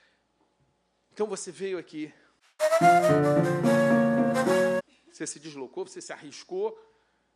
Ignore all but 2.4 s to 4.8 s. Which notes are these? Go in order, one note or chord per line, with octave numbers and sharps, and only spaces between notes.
D#5
E5
F3 F5
D#5
D3
D5
F3
C5
A#3 C#5
A#3
A#3
C5
F#3 C#5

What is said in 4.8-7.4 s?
você se deslocou, você se arriscou,